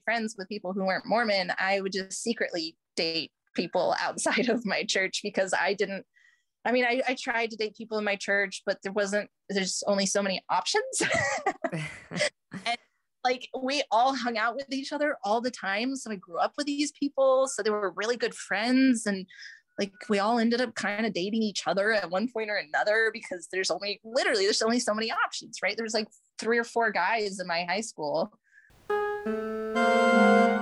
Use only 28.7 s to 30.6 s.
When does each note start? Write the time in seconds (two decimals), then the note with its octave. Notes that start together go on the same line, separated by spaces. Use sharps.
28.90 G#4
29.26 A3
29.75 A#3 C5 F5 G6
30.10 G#3 A#3 F#5